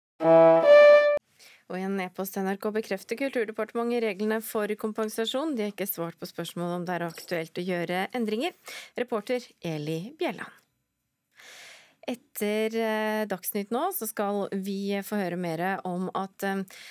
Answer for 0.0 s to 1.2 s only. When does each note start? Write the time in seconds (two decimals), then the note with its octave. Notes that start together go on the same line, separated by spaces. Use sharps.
0.22 E3
0.65 D5